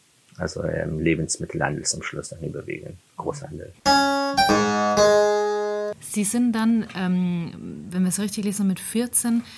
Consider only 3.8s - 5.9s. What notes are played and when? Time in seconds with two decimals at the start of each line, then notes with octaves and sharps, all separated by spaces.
3.86 C#4
4.38 G5
4.49 G#2
4.97 G#3